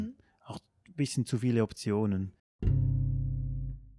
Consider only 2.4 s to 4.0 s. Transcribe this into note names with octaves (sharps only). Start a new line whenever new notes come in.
G1 C3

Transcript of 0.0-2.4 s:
Mhm. Auch ein bisschen zu viele Optionen.